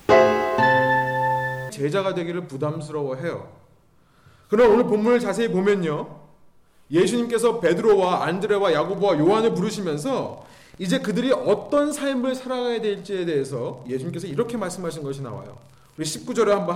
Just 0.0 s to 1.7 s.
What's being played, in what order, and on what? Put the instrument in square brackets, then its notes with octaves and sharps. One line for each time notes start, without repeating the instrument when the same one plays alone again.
[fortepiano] F#4 C5 E5 [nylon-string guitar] G#4
[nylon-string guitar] C3 [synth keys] A5 A6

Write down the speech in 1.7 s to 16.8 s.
제자가 되기를 부담스러워해요. 그러나 오늘 본문을 자세히 보면요. 예수님께서 베드로와 안드레와 야고보와 요한을 부르시면서 이제 그들이 어떤 삶을 살아가야 될지에 대해서 예수님께서 이렇게 말씀하신 것이 나와요. 우리 19절에 한번